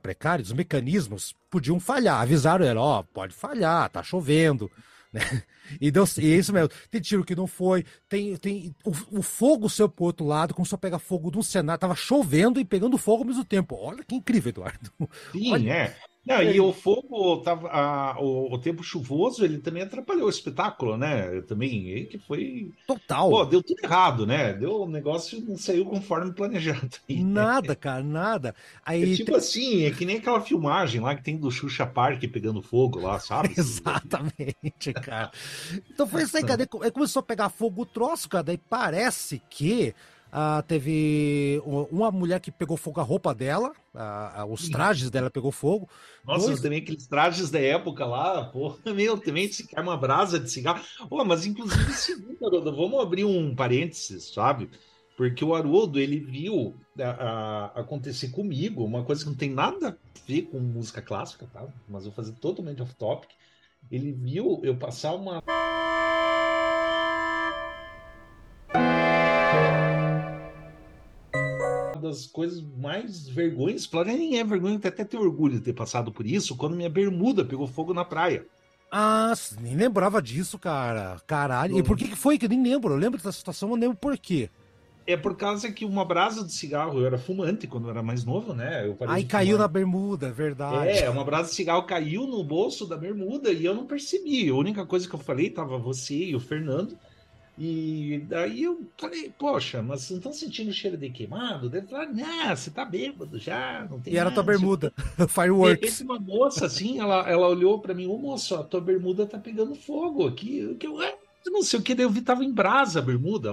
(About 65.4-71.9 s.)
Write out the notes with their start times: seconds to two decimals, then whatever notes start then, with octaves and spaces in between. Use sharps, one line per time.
65.48 E4 D5 C6
68.74 E3 B3 G#4 C5 D5 E5 F#5
69.52 D#3 A#4 C#5
71.33 C#3 C5 D#5 B6
71.60 B4 C#5 D5 F#5